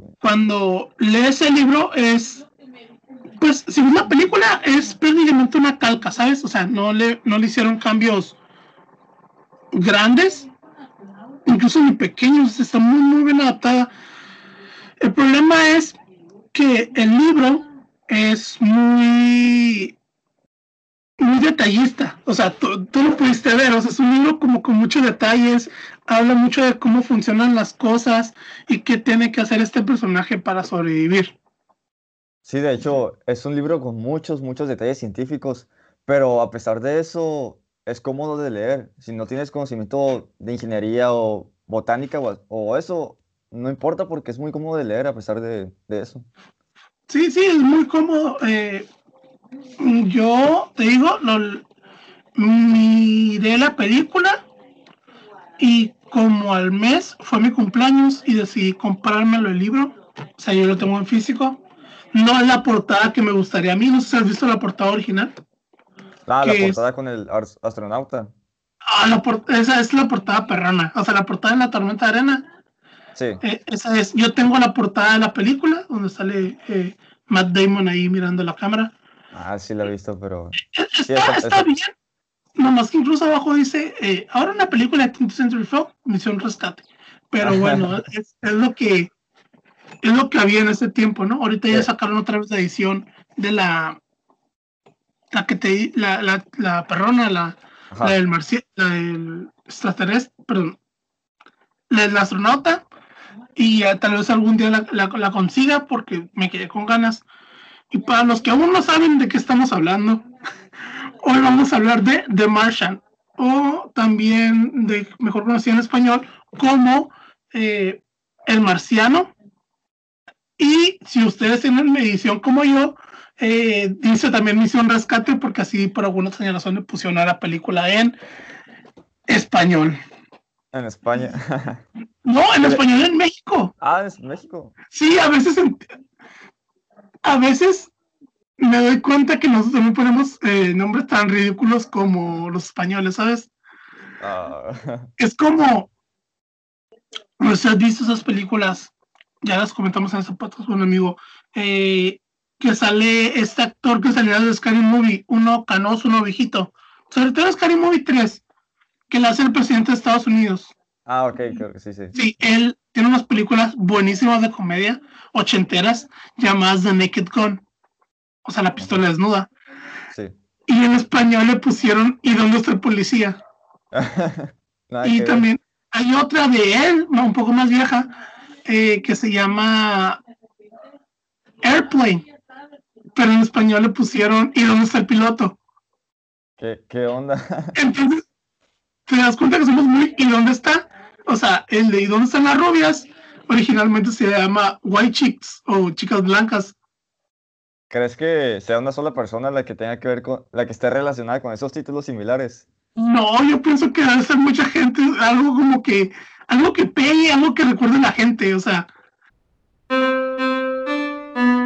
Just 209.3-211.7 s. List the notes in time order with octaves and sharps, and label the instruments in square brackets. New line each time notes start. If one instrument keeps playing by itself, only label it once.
[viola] C4
C4
D4
B3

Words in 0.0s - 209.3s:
cuando lees el libro es pues si una película es prácticamente una calca, ¿sabes? O sea, no le, no le hicieron cambios grandes, incluso ni pequeños, está muy, muy bien adaptada. El problema es que el libro es muy muy detallista, o sea, tú, tú, lo pudiste ver, o sea, es un libro como con muchos detalles, habla mucho de cómo funcionan las cosas y qué tiene que hacer este personaje para sobrevivir. Sí, de hecho, es un libro con muchos, muchos detalles científicos, pero a pesar de eso, es cómodo de leer. Si no tienes conocimiento de ingeniería o botánica o, eso, no importa porque es muy cómodo de leer a pesar de, eso. Sí, sí, es muy cómodo. Eh, yo te digo, miré la película y como al mes fue mi cumpleaños y decidí comprármelo el libro. O sea, yo lo tengo en físico no es la portada que me gustaría a mí. No sé si has visto la portada original. Ah, la portada con el astronauta. Ah, la por- esa es la portada perrona. O sea, la portada de la tormenta de arena. Sí. eh, esa es. Yo tengo la portada de la película donde sale eh, Matt Damon ahí mirando la cámara. Ah, sí la he visto, pero... Eh, Está, esa- está esa- bien. Nomás que incluso abajo dice, eh, ahora una película de 20th Century Fox, Misión Rescate. Pero bueno, es, es lo que es lo que había en ese tiempo, ¿no? Ahorita ya sacaron otra vez la edición de la la que te la, la, la perrona, la, la del marci- la del extraterrestre, perdón, la del astronauta, y tal vez algún día la, la- la consiga porque me quedé con ganas. Y para los que aún no saben de qué estamos hablando, hoy vamos a hablar de The Martian, o también de mejor conocido en español como eh, El Marciano. Y si ustedes tienen una edición como yo, eh, dice también Misión Rescate, porque así por alguna señalación le pusieron a la película en español. En España. No, en español en México. ah, es México. Sí, a veces, en- a veces me doy cuenta que nosotros también ponemos eh, nombres tan ridículos como los españoles, ¿sabes? Ah, Es como, no sé, has visto esas películas, ya las comentamos en ese podcast con un amigo, eh, que sale este actor que salió de Scary Movie, uno canoso, uno viejito, sobre todo Scary Movie 3, que le hace el presidente de Estados Unidos. ah, ok, creo que sí, sí. Sí, él tiene unas películas buenísimas de comedia, ochenteras, llamadas The Naked Gun, o sea, la pistola desnuda. Sí. Y en español le pusieron ¿Y dónde está el policía? Y ver. también hay otra de él, un poco más vieja, eh, que se llama Airplane, pero en español le pusieron ¿Y dónde está el piloto? ¿Qué, qué onda? Entonces, te das cuenta que somos muy ¿Y dónde está? O sea, el de ¿Y dónde están las rubias? Originalmente se llama White Chicks o Chicas Blancas. ¿Crees que sea una sola persona la que tenga que ver con, la que esté relacionada con esos títulos similares? No, yo pienso que debe ser mucha gente, algo como que, algo que pegue, algo que recuerde a la gente, o sea,